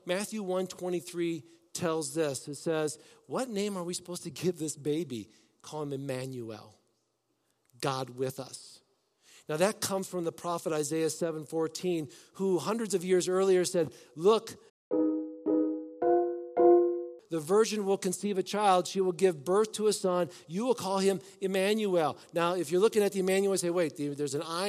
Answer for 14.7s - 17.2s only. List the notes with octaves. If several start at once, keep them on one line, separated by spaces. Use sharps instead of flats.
D#4 G#4 B4
D#4 G#4 B4
F4 B4 F5
F4 B4 F5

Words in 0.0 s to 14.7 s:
Matthew 1 23 tells this. It says, What name are we supposed to give this baby? Call him Emmanuel, God with us. Now that comes from the prophet Isaiah 7:14, who hundreds of years earlier said, "Look,